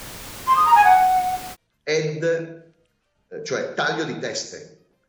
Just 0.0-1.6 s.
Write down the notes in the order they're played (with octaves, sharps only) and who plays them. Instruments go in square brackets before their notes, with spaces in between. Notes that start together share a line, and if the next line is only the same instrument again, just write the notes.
[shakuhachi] C6
D#6
A#5
G#5
F#5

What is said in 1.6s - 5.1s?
ED, eh, cioè taglio di teste.